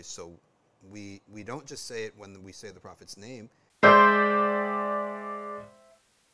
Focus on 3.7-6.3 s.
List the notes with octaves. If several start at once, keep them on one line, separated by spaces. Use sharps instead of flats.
G#3 C5 D5 E5 G5 G6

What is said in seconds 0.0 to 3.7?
So we, we don't just say it when we say the Prophet's name,